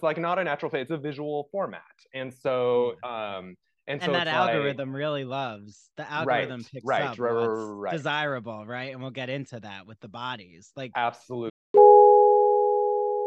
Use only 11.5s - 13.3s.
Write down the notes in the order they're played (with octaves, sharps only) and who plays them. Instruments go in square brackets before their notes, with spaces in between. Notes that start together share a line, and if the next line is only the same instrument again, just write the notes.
[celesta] G#4 B4 G#5